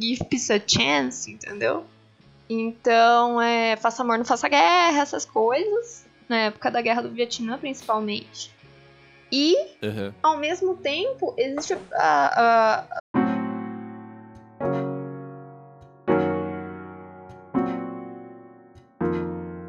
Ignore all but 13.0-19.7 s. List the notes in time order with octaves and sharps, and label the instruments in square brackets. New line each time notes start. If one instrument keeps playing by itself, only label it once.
[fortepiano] A2 F#3 C4 F#4
C#3 F#3 A#3 C#4
F#2 D#3 A#3 C#4 F#4
A#2 F#3 C4 F#4
F2 D#3 A#3 F4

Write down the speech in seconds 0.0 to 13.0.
Give Peace a Chance, entendeu? Então, é, faça amor, não faça guerra, essas coisas. Na época da guerra do Vietnã, principalmente. E, Uhum. ao mesmo tempo, existe a- a-